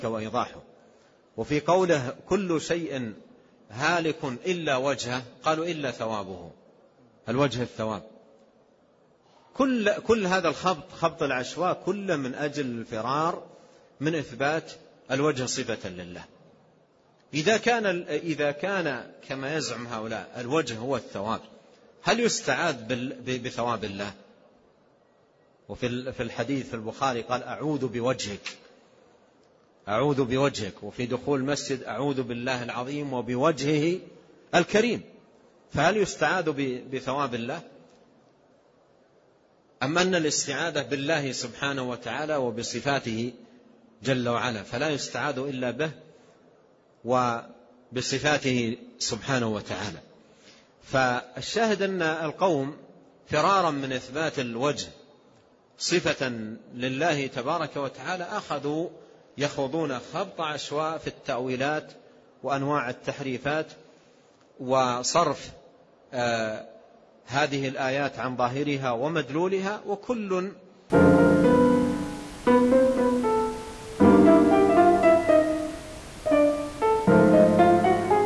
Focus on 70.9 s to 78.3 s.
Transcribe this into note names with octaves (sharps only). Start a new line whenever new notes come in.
F#2 D3 F3 G#3 A#4
A#4
B3 B4
B3 B4
C4 C5
B3 B4
A4
G2 D#3 G3 A#3 B3 B4
E4 E5
G4 G5
E5
F4 F5
E4 E5
D#4 D#5
D#5
D4 D5
A4
G#2 F3 A3 A#4
D#4 D#5
F4 F5
F#4 F#5
G#4 G#5